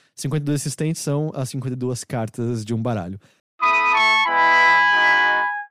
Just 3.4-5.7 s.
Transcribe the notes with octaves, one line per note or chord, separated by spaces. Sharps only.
A3 E4 B5 D#6
A5 C#6
G#3 B3 E4 G#5 B5
G#3 D#4 F#4